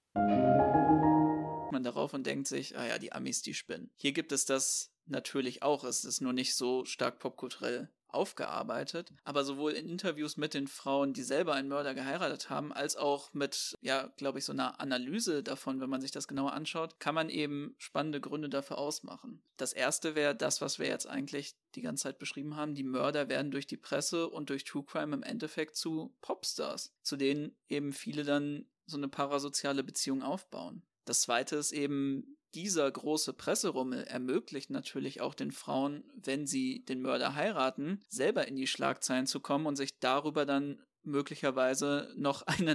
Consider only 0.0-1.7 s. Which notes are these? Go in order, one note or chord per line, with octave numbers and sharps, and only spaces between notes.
G#2 F5
D#5
C3
F5
C#3 G#5
D#3 G#5
D#3 G#5
A#5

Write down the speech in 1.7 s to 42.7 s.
man darauf und denkt sich, ah ja, die Amis, die spinnen. Hier gibt es das natürlich auch, es ist nur nicht so stark popkulturell aufgearbeitet, aber sowohl in Interviews mit den Frauen, die selber einen Mörder geheiratet haben, als auch mit, ja, glaube ich, so einer Analyse davon, wenn man sich das genauer anschaut, kann man eben spannende Gründe dafür ausmachen. Das erste wäre das, was wir jetzt eigentlich die ganze Zeit beschrieben haben. Die Mörder werden durch die Presse und durch True Crime im Endeffekt zu Popstars, zu denen eben viele dann so eine parasoziale Beziehung aufbauen. Das zweite ist eben dieser große Presserummel ermöglicht natürlich auch den Frauen, wenn sie den Mörder heiraten, selber in die Schlagzeilen zu kommen und sich darüber dann möglicherweise noch eine